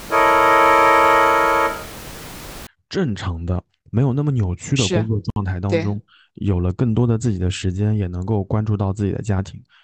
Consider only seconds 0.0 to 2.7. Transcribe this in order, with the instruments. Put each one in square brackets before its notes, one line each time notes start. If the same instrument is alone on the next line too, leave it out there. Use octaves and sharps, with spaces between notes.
[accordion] E4 A4 A#4 C#5 D#5